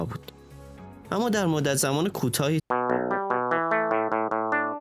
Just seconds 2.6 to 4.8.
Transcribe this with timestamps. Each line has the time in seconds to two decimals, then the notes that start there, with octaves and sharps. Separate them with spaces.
2.70 B2
2.90 B1
3.11 G3
3.30 B2
3.51 E3
3.71 A3
3.91 A2
4.12 A2
4.31 A2
4.52 D4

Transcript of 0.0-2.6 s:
بود اما در مدت زمان کوتاهی